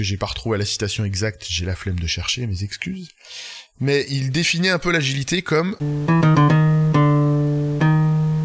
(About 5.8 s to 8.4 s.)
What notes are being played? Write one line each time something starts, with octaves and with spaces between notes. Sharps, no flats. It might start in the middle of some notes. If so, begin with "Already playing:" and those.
Already playing: D3
E3
D#3
D3
D#3
D3
D#3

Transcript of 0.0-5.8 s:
j'ai pas retrouvé la citation exacte, j'ai la flemme de chercher, mes excuses, mais il définit un peu l'agilité comme